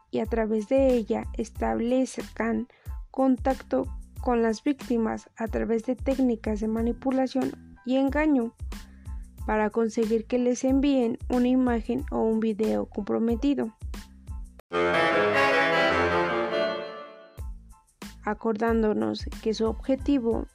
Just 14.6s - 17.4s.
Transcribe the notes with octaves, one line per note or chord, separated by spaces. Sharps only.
F2
C#3 E3
G#2
E3 G#3 C#4 E4
E3
G3 C4 E4
F2
D3 F3
A#2
F#3 A3 D4